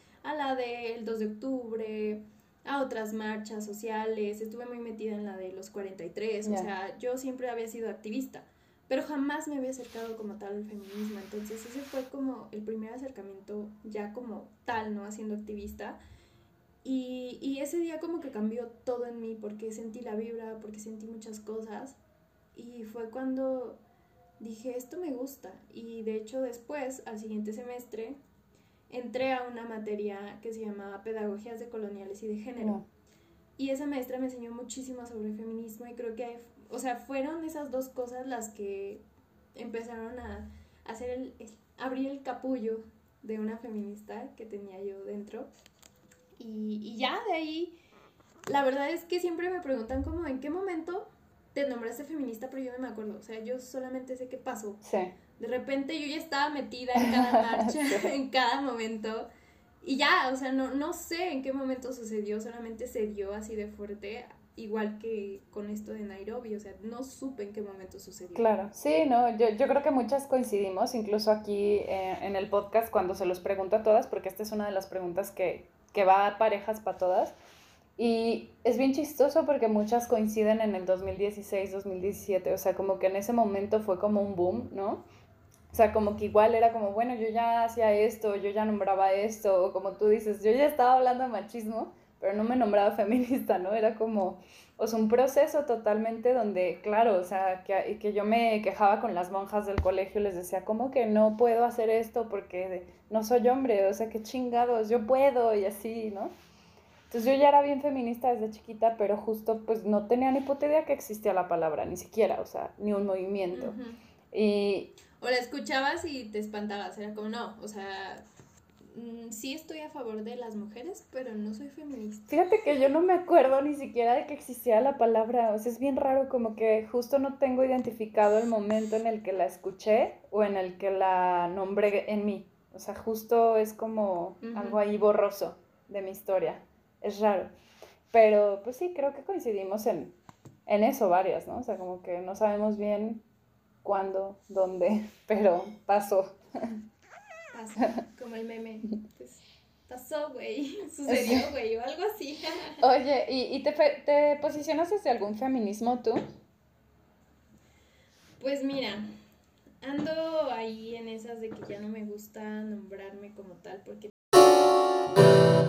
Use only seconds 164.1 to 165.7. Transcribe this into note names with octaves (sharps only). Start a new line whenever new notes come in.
C#4 D4 F4 F#4 A4
A2 C3 E3 G3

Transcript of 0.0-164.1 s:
a la del 2 de octubre, a otras marchas sociales, estuve muy metida en la de los 43, o sea, yo siempre había sido activista, pero jamás me había acercado como tal al feminismo, entonces ese fue como el primer acercamiento ya como tal, ¿no? Haciendo activista. Y, y ese día como que cambió todo en mí porque sentí la vibra, porque sentí muchas cosas. Y fue cuando dije, esto me gusta. Y de hecho después, al siguiente semestre, entré a una materia que se llamaba Pedagogías de Coloniales y de Género. Y esa maestra me enseñó muchísimo sobre el feminismo y creo que, o sea, fueron esas dos cosas las que empezaron a hacer el, abrir el capullo de una feminista que tenía yo dentro. Y, y ya de ahí, la verdad es que siempre me preguntan como en qué momento te nombraste feminista, pero yo no me acuerdo. O sea, yo solamente sé qué pasó. Sí. De repente yo ya estaba metida en cada marcha, en cada momento. Y ya, o sea, no, no sé en qué momento sucedió, solamente se dio así de fuerte, igual que con esto de Nairobi, o sea, no supe en qué momento sucedió. Claro, sí, no, yo, yo creo que muchas coincidimos, incluso aquí eh, en el podcast cuando se los pregunto a todas, porque esta es una de las preguntas que, que va a parejas para todas. Y es bien chistoso porque muchas coinciden en el 2016, 2017, o sea, como que en ese momento fue como un boom, ¿no? O sea, como que igual era como, bueno, yo ya hacía esto, yo ya nombraba esto, o como tú dices, yo ya estaba hablando de machismo, pero no me nombraba feminista, ¿no? Era como, o sea, un proceso totalmente donde, claro, o sea, que, que yo me quejaba con las monjas del colegio, les decía, ¿cómo que no puedo hacer esto porque no soy hombre? O sea, qué chingados, yo puedo y así, ¿no? Entonces yo ya era bien feminista desde chiquita, pero justo pues no tenía ni puta idea que existía la palabra, ni siquiera, o sea, ni un movimiento. Y... O la escuchabas y te espantabas, era como, no, o sea, mm, sí estoy a favor de las mujeres, pero no soy feminista. Fíjate que yo no me acuerdo ni siquiera de que existía la palabra, o sea, es bien raro como que justo no tengo identificado el momento en el que la escuché o en el que la nombré en mí. O sea, justo es como algo ahí borroso de mi historia es raro. Pero pues sí, creo que coincidimos en, eso varias, ¿no? O sea, como que no sabemos bien cuándo, dónde, pero pasó. Pasó, como el meme. Pues, pasó, güey, sucedió, güey, o algo así. Oye, ¿y, te, te posicionas desde algún feminismo tú? Pues mira, ando ahí en esas de que ya no me gusta nombrarme como tal porque he